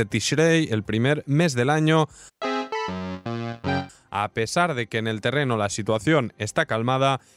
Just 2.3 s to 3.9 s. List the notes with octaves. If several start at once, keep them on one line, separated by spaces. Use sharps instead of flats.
C4 G#4 E5
A4 B5
F#2
A#2
F#2 C#3 G5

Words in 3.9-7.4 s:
a pesar de que en el terreno la situación está calmada